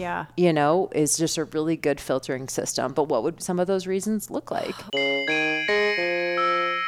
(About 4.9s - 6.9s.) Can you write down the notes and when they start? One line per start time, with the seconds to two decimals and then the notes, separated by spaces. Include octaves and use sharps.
4.93 C#3 C7 F#7
5.28 D#3 G#6 D7 D#7
5.68 G#3 A#6 C#7
5.98 F3
6.37 E6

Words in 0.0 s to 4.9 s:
Yeah. You know, is just a really good filtering system. But what would some of those reasons look like?